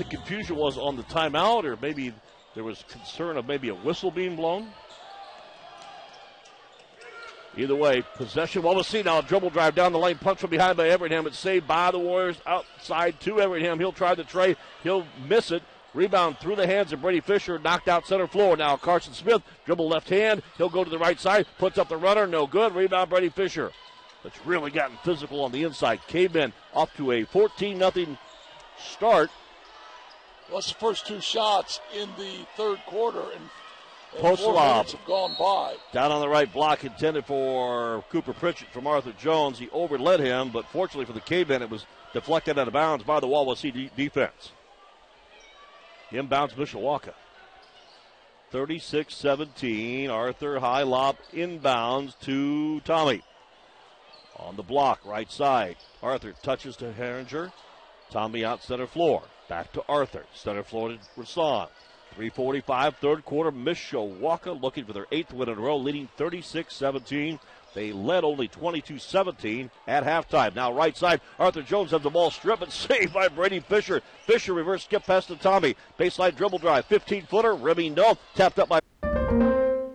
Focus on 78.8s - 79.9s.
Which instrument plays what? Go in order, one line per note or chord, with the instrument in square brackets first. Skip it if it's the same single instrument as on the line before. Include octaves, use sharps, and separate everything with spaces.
[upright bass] A3 [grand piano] D5
[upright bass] A#3
[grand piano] C5
[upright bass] C4
[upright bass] A#3 [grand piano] A#4
[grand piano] C4 C5